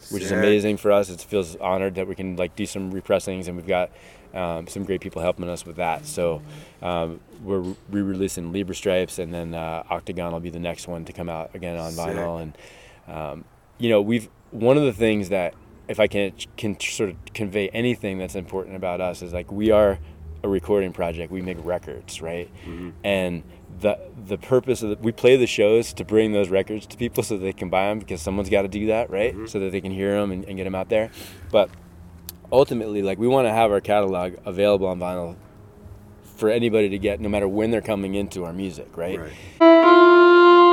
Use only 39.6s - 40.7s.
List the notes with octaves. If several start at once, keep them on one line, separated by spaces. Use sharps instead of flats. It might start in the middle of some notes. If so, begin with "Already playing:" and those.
Already playing: E4
F4